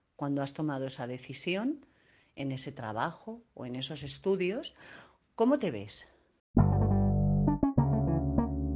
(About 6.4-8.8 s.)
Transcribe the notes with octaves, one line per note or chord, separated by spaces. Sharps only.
G1 G2 D3 A#3
G3
A3
G3
D4
C#4
D2 C#3 A#3
A3
E3
A#3